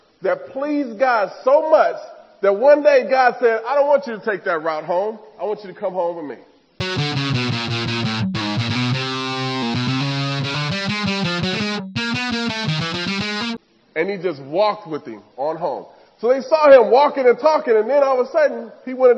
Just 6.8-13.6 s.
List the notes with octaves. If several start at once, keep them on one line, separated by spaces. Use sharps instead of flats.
F#3
D3
C#3
B2
A#2
A#2
A#2
A2
A2
G#2
A#2
A#2
B2
C3
A#2
B2
C3
C#3
C#3
D3
G3
G#3
G3
F3
F#3
A3
G#3
A#3
B3
A#3
A3
D#3
E3
F3
G3
G#3
A#3